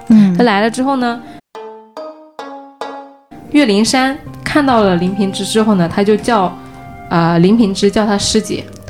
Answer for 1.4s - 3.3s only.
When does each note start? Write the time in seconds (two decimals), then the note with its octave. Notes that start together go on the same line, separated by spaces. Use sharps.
1.55 A3
1.97 D#4
2.39 C#4
2.81 C#4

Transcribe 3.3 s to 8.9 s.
岳灵珊看到了林平之之后呢，他就叫啊、林平之叫他师姐，